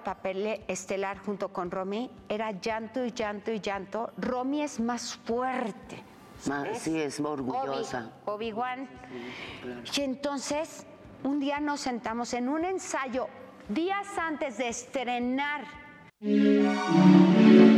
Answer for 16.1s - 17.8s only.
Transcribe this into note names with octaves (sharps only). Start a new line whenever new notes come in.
G#3 C#4
F#5 A#5 C#6 D6 F#6
D#3 F3 F#3 D4 E4
F3 A3 C#4 D4 F#4 A4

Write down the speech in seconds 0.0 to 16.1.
papel estelar junto con Romy, era llanto y llanto y llanto. Romy es más fuerte. ¿sabes? sí, es orgullosa. Obi- Obi-Wan. Y entonces, un día nos sentamos en un ensayo, días antes de estrenar